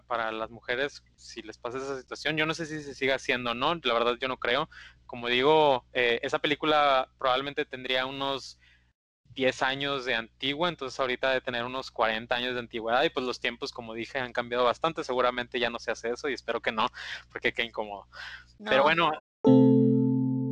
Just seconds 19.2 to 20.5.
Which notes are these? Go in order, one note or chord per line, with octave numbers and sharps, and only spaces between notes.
C3 A3 C4 A4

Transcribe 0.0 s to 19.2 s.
para las mujeres si les pasa esa situación. Yo no sé si se sigue haciendo o no, la verdad yo no creo, como digo, eh, esa película probablemente tendría unos 10 años de antigua, entonces ahorita de tener unos 40 años de antigüedad y pues los tiempos, como dije, han cambiado bastante, seguramente ya no se hace eso y espero que no, porque qué incómodo. Pero bueno,